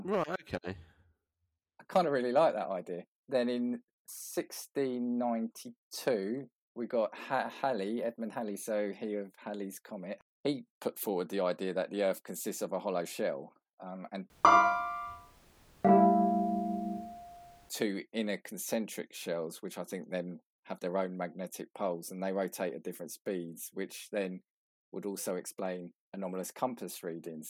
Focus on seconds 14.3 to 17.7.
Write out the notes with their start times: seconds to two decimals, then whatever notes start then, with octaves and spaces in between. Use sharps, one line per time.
14.45 F5 B5 C6 D6
15.85 G3 A3 E4 F5